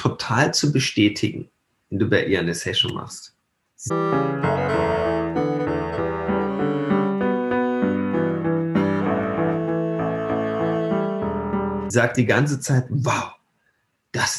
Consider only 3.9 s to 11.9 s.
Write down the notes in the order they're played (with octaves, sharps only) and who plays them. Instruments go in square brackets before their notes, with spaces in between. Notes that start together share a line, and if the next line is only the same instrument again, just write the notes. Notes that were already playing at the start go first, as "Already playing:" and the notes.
Already playing: [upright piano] E3 [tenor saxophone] G3
[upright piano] C#3
[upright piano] F#1 [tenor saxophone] A3
[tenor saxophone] B3
A3
[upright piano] E2
E3
[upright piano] D3 [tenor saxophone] B3
[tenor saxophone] B3
[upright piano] E2 [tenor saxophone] A3
[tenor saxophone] A3
[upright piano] E2 [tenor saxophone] G3
[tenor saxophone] C#3 [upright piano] G3
[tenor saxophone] D3
C#3
[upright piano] D3
G3
[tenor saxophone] B2 [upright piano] B3
[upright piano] B3
G2
[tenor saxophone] B2 [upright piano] E3
[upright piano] E3
[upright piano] G2 [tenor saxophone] G3
[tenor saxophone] B3
[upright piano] A1 [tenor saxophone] A3
[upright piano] E3
E3
A1
A1
E3
G3
E1
G3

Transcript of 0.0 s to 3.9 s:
total zu bestätigen, wenn du bei ihr eine Session machst. Sie